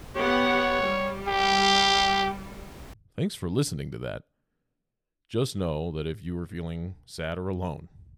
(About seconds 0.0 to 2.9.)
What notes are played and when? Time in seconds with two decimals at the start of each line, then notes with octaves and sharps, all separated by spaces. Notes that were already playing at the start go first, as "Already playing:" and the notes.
0.16 B3 G4 C#5 F#5
0.82 G3
1.28 G4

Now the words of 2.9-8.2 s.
thanks for listening to that. Just know that if you are feeling sad or alone,